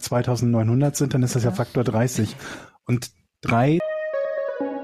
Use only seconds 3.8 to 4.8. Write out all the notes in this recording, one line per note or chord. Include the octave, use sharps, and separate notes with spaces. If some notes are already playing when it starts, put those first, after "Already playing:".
Already playing: D#5
C#5
D#5
C#5
B4
C#4